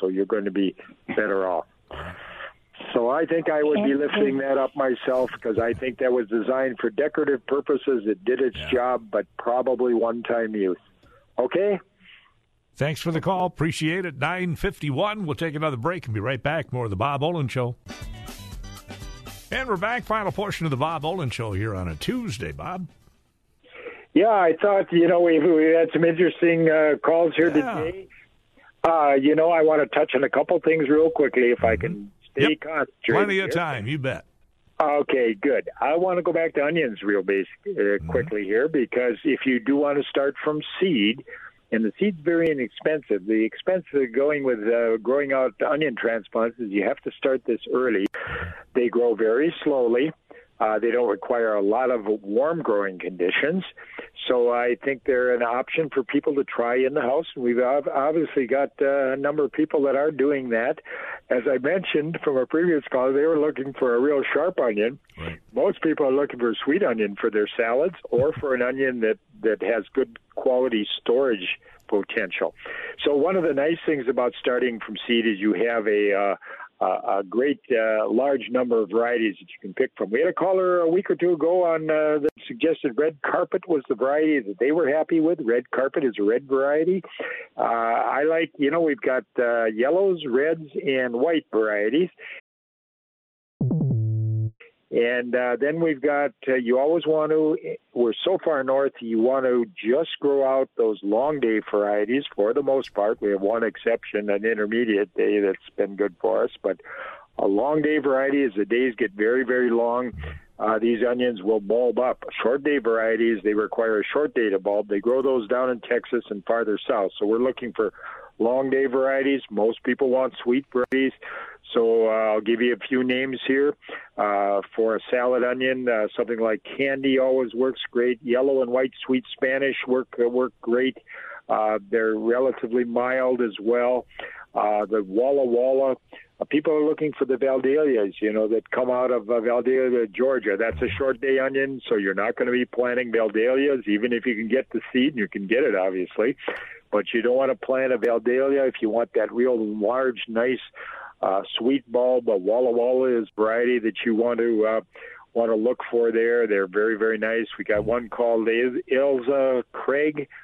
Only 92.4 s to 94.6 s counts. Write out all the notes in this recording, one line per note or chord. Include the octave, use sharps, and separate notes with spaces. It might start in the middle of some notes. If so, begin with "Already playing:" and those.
B2
D#3
C3
A2